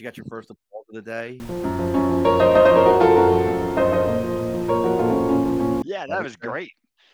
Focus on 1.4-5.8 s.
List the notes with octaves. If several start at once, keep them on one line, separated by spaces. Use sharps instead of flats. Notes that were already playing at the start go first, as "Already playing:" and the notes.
Already playing: A#2
F3
F#2
F3
F#2 C#4
F3
F#2 A#4 C#5
F3 C5 D#5
F#2 C5 D#5
C5 D#5
F3 A#4 C#5
F#2 F#4 A#4
F3 F4 A4
F#2 F#4 A#4
F3
F#2
F3
F#2 C5 D#5
F3 C5 D#5
A#2
F3
A#2
F3
A#2 A#4 C#5
F3 F#4 A#4
A#2 F4 A4
C#4 F4
F3
A#2 C#4 F4
F3
A#2 C#4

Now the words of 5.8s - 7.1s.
Yeah, that was great.